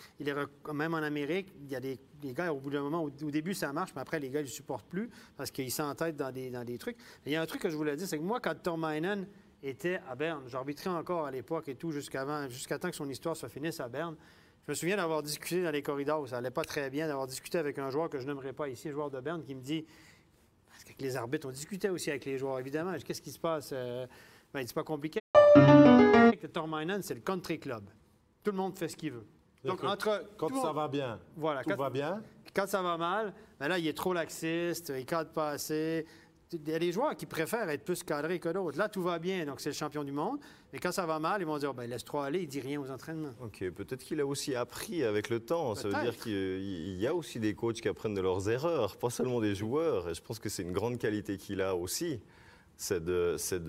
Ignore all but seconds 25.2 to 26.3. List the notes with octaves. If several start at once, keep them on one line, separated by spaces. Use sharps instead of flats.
D5
C#3
D4
B3
G#4
A#3